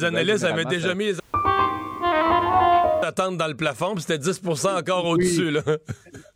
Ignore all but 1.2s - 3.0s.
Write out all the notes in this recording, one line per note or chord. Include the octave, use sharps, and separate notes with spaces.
D6
G4 C#6
C6
F4
D#4
E4
C6
F4 B5
F4
F#4 A5
F#5
F4 F5
D#5